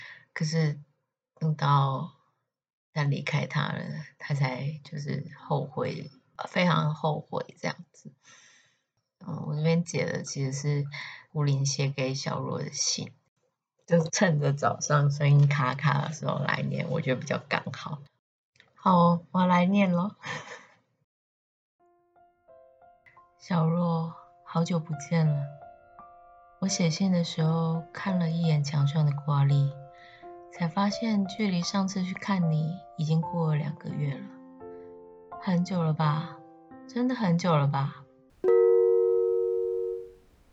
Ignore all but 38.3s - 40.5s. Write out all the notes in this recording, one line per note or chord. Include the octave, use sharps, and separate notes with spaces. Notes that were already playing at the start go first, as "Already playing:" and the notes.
F#4 A#4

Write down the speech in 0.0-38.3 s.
可是等到他离开他了，他才就是后悔，非常后悔这样子。嗯，我这边解的其实是吴林写给小若的信。就趁着早上声音卡卡的时候来念，我觉得比较刚好。好，我来念了。小若，好久不见了。我写信的时候看了一眼墙上的挂历，才发现距离上次去看你已经过了两个月了。很久了吧？真的很久了吧？